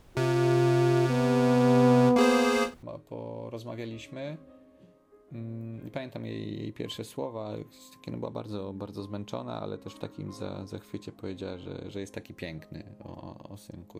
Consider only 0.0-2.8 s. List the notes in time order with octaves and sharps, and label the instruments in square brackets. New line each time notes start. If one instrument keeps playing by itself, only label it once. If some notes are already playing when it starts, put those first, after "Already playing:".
[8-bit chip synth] C3 [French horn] F4
[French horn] B3
[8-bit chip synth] A#3 G#4 C5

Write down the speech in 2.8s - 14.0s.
porozmawialiśmy. Mm, I pamiętam jej, jej, pierwsze słowa, takie no była bardzo, bardzo zmęczona, ale też w takim za, zachwycie powiedziała, że, że jest taki piękny o, o synku.